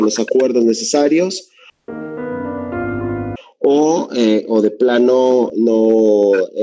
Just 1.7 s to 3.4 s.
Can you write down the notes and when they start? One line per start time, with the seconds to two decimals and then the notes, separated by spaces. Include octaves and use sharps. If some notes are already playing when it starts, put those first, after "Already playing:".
1.88 D#3 A#3
2.17 B3
2.30 F#2
2.45 D4
2.72 G#1 F4
3.00 F4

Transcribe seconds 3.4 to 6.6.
o, o de plano no